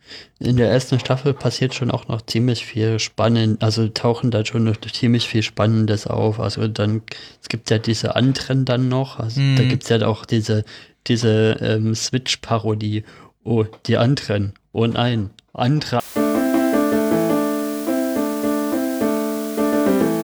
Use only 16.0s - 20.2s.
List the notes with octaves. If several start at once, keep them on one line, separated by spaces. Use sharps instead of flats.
A3 D4
C4 E4
C4 E4
A3 D4
A3 D4
E3 A3
A3 D4
C4 E4
A3 D4
A3 D4
C4 E4
A3 D4
A3 D4
A3 D4
G3 C4
E3 A3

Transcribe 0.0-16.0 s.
In der ersten Staffel passiert schon auch noch ziemlich viel spannend, also tauchen da schon noch ziemlich viel Spannendes auf. Also dann, es gibt ja diese anderen dann noch, also da Mhm. gibt es ja auch diese, diese ähm, Switch-Parodie. Oh, die anderen. Oh nein, andere,